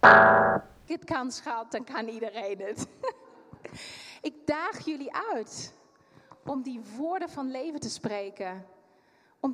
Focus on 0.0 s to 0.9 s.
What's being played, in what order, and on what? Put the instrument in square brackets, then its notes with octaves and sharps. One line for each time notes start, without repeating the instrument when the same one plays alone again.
[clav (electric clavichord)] E2 A2 E3 G3 G#3 A#3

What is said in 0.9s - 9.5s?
het kan, schat, dan kan iedereen het. ik daag jullie uit om die woorden van leven te spreken om